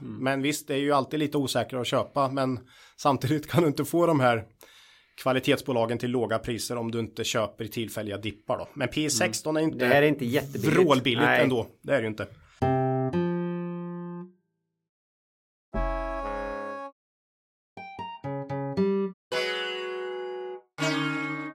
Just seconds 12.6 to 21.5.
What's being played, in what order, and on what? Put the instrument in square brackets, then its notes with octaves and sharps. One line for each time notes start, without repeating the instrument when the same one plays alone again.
[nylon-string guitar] C3
F3
[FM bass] F1 [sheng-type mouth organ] C#4 C#5 G#5 [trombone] E4
[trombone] G#2
[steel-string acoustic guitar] G5
A#5
C#3
C#3
G3
[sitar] F#3 G#3 B4
D3 C#4 D#4